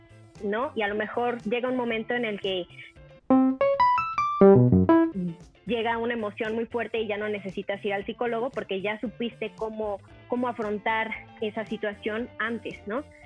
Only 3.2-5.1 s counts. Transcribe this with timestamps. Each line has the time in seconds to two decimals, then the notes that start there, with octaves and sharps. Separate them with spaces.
3.30 C4
3.61 C#5
3.80 B5
3.98 E6
4.18 D6
4.41 G3
4.55 B2
4.72 F#2
4.89 E4